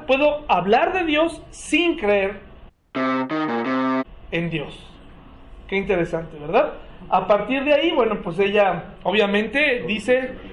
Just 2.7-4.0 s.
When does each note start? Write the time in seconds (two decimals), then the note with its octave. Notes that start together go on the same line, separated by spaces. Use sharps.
2.96 C3
3.31 D#3
3.48 A#2
3.66 C3